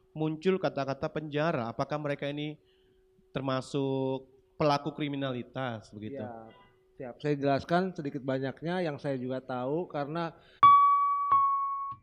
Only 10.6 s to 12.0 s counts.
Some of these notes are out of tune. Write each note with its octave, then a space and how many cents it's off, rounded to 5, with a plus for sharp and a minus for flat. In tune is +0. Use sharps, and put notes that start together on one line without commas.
C#6 +40
C#6 -5